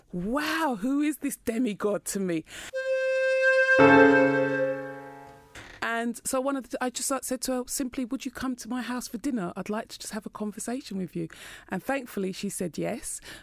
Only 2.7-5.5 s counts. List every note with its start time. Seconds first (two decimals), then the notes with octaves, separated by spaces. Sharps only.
2.73 C5
3.79 C#3 A4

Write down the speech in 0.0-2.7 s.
wow who is this demigod to me?